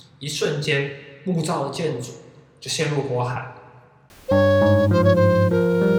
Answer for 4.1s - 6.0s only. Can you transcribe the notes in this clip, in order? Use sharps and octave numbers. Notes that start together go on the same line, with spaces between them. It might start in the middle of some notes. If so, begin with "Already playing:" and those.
C5
G2 C#5
G#2
F3 C5
C#5
C5
F3 A#4
G3